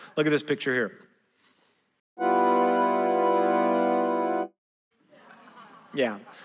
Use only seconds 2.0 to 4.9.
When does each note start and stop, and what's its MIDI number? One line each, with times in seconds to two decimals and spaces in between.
2.19 4.42 55
2.19 4.42 59
2.19 4.42 64
2.19 4.42 65
2.19 4.42 71
2.19 4.42 78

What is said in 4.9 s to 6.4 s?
Yeah.